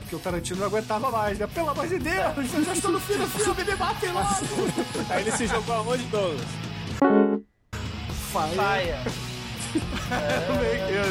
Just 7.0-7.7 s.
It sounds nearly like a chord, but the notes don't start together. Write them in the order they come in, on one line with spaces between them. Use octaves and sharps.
C#4 F#4 A4 G#3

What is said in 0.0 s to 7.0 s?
Porque o Tarantino não aguentava mais, né? Pelo amor de Deus, eu já estou no fim do filme, me matem logo! Aí ele se jogou aonde, Douglas?